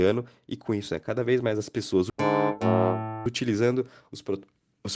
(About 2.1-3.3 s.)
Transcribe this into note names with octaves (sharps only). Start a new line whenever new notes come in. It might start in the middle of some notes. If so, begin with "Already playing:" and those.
G#2 D3
F#2 A2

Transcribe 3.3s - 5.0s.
utilizando os, pro os